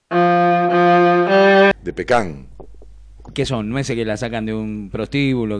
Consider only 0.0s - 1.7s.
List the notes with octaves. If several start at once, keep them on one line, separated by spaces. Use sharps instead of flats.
F3
F3
G3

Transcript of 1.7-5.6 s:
De pecan. ¿Qué son? ¿Nueces que la sacan de un prostíbulo?